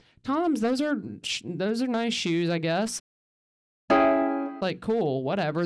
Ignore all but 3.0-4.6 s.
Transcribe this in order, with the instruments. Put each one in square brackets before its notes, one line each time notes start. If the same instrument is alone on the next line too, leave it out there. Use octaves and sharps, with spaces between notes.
[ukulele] C#4 E4 G#4 G5